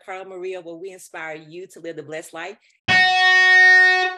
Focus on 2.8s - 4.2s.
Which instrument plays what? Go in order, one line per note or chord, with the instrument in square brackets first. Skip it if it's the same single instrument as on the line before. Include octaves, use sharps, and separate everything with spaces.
[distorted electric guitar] F#4